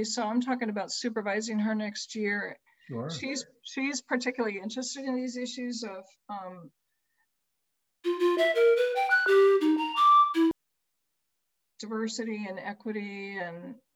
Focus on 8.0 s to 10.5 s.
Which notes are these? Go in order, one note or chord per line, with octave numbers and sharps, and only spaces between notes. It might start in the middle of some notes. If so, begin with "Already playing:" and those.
F4
F4
E5
A#4
B4
G5
F#6
G4
D#4
A#5
D6
E4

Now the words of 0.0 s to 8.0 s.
So I'm talking about supervising her next year. Sure. She's she's particularly interested in these issues of um,